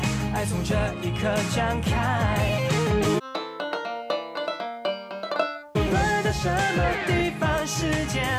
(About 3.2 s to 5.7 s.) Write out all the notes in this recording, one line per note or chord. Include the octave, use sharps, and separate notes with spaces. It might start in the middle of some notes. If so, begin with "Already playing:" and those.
Already playing: C4
E3 A4
D4
A#4
A#3
E3 D5
D4 D5
E5
A#3
G3 D5
G3
E5
D5
D4 E5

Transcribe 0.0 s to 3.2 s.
爱从这一刻展开。无